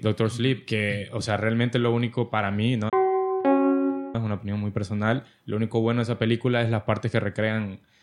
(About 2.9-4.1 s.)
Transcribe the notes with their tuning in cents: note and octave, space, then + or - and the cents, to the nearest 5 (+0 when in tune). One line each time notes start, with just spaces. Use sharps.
F#4 +45 C6 -10
C#4 -15 F#4 +0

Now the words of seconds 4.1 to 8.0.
Es una opinión muy personal. Lo único bueno de esa película es las partes que recrean